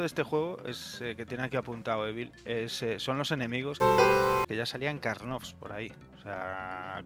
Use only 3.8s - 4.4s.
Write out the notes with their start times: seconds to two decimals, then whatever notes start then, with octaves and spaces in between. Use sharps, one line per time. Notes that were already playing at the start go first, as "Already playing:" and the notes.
Already playing: B2 G3 A4 C5
3.98 G4 B4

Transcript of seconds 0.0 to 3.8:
de este juego es eh, que tiene aquí apuntado Evil, es, eh, son los enemigos